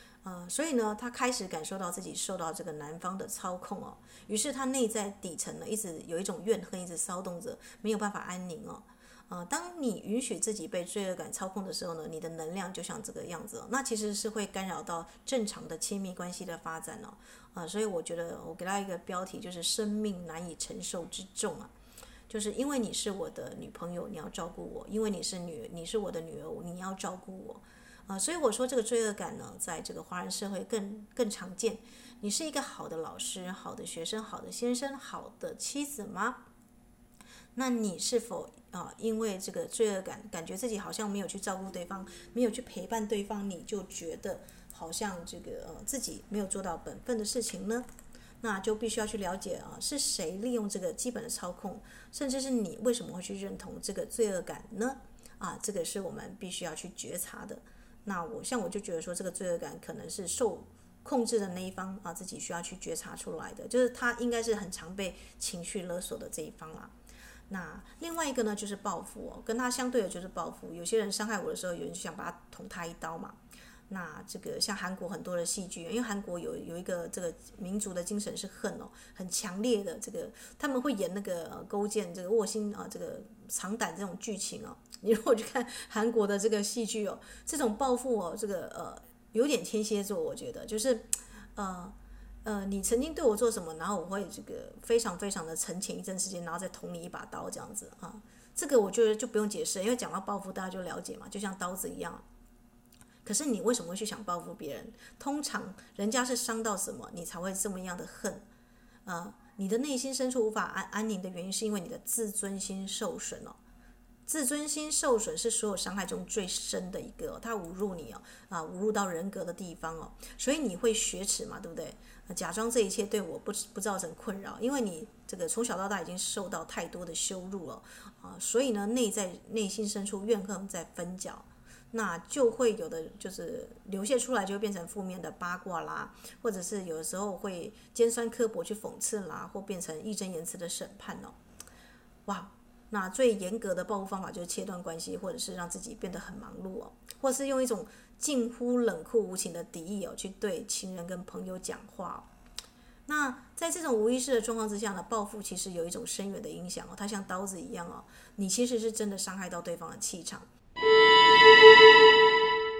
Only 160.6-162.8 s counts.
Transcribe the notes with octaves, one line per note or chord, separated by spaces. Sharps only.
A4 B5